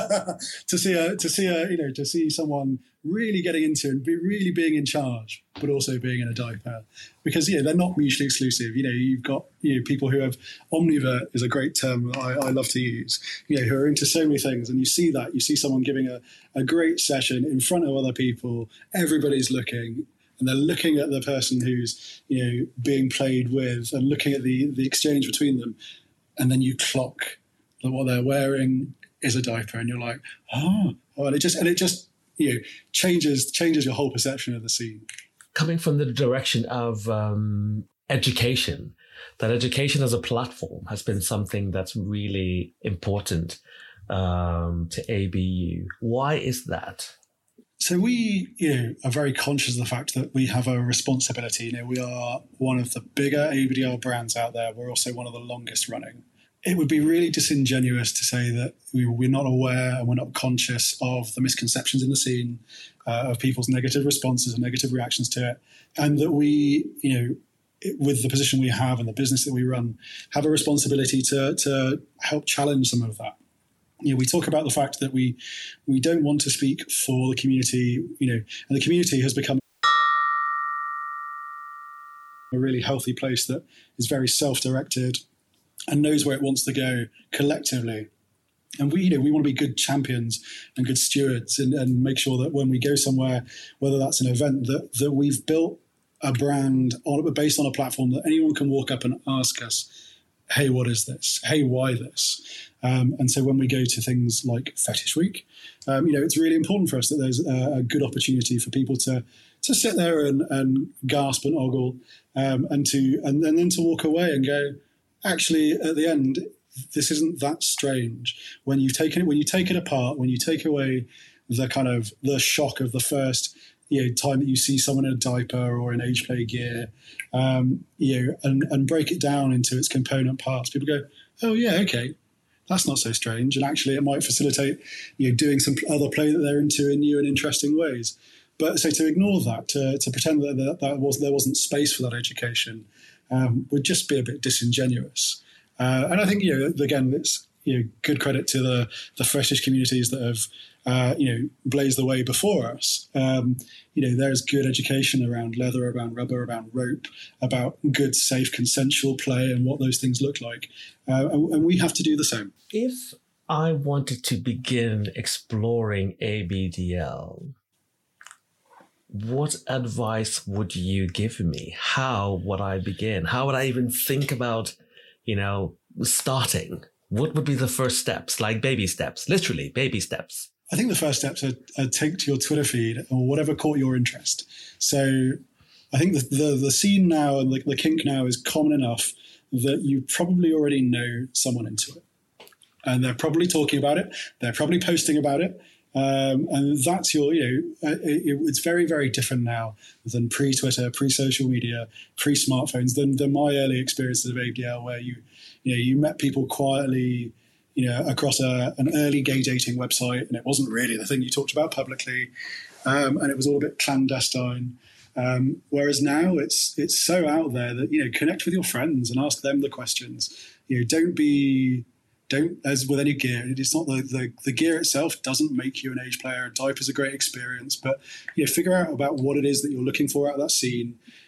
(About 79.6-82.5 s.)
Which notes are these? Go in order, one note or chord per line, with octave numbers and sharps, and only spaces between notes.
D6 E6 F6 A#6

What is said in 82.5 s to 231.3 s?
a really healthy place that is very self-directed and knows where it wants to go collectively. And we, you know, we want to be good champions and good stewards and, and make sure that when we go somewhere, whether that's an event, that that we've built a brand on, based on a platform that anyone can walk up and ask us, hey, what is this? Hey, why this? Um, and so when we go to things like Fetish Week, um, you know, it's really important for us that there's a, a, good opportunity for people to to sit there and, and gasp and ogle, um, and to and, and then to walk away and go, actually, at the end, this isn't that strange. When you take it when you take it apart, when you take away the kind of the shock of the first you know time that you see someone in a diaper or in age play gear, um, you know, and, and break it down into its component parts, people go, oh yeah, okay, that's not so strange. And actually, it might facilitate you know doing some other play that they're into in new and interesting ways. But so to ignore that, to, to pretend that, that, that was there wasn't space for that education, um, would just be a bit disingenuous. Uh, and I think you know again, it's you know good credit to the the fetish communities that have uh, you know, blazed the way before us. Um, you know, there's good education around leather, around rubber, around rope, about good, safe, consensual play and what those things look like. Uh, and, and we have to do the same. If I wanted to begin exploring ABDL, what advice would you give me? How would I begin? How would I even think about, you know, starting? What would be the first steps? Like baby steps, literally baby steps. I think the first steps are, uh, take to your Twitter feed or whatever caught your interest. So I think the, the, the scene now and the, the kink now is common enough that you probably already know someone into it. And they're probably talking about it. They're probably posting about it. Um, and that's your, you know, uh, it, it's very, very different now than pre Twitter, pre social media, pre smartphones, than, than my early experiences of ABDL, where you, you know, you met people quietly, you know, across a, an early gay dating website, and it wasn't really the thing you talked about publicly, um, and it was all a bit clandestine. Um, whereas now it's it's so out there that you know connect with your friends and ask them the questions. You know, don't be don't as with any gear. It's not the, the the gear itself doesn't make you an age player. A diaper is a great experience, but you know, figure out about what it is that you're looking for out of that scene.